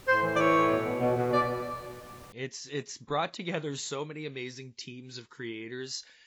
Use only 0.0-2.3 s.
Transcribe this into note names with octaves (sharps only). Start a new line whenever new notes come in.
A2 C5
E3
D5
E3 C#5
A2
B2
B2
B2
B2
B2 D5